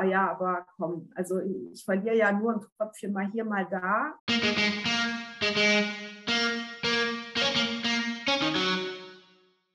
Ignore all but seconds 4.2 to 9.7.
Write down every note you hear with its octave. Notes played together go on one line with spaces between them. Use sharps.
A#3
G#3
G#3
A#3
G#3
G#3
A#3
A#3
A#3
C#4
A#3
A#3
C#4
D#3
F#3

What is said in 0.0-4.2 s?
ja, aber komm, also ich verliere ja nur ein Tröpfchen mal hier, mal da,